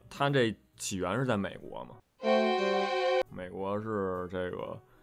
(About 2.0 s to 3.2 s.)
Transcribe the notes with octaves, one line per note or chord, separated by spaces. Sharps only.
A3 F#4 C5 G5
G3